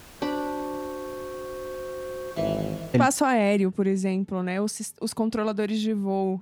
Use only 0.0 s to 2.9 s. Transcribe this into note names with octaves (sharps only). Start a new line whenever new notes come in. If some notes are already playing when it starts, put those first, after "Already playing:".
D4 F#4 C5 B5
G#1 E3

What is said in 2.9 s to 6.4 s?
espaço aéreo, por exemplo, né? Os, os controladores de voo.